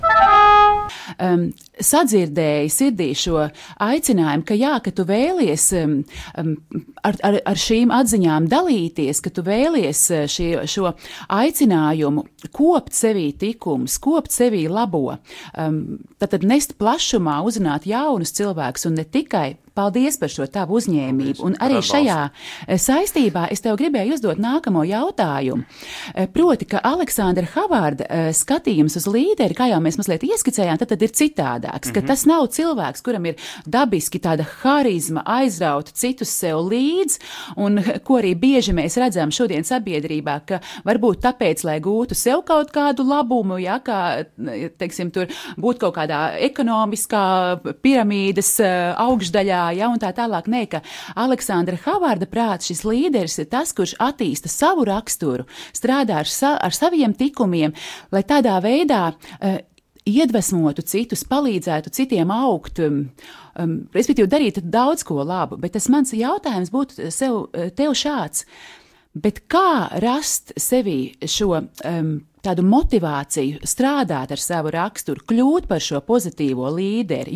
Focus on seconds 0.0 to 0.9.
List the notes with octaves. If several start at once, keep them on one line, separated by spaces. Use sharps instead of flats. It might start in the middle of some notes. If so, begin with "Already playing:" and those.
E5
A5
E5
G5
G#4